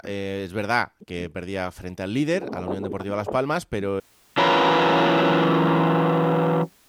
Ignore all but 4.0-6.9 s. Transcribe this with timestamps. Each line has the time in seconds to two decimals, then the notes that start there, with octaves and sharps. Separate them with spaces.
4.38 E3 F#3 C#4 F4 A#4 B4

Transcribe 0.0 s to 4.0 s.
Eh, es verdad que perdía frente al líder, a la Unión Deportiva Las Palmas, pero